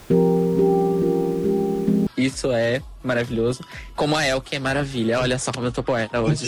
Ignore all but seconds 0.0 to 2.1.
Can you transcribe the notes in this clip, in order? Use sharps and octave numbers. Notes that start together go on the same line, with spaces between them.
F3 C4 G4 A#4
G3 C#4 G4
E3 G3 C#4 F4 A#4
G#3 C#4 G4
F3 G#3 C4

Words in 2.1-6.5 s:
Isso é maravilhoso. Como a El, que é maravilha. Olha só como eu tô poeta hoje.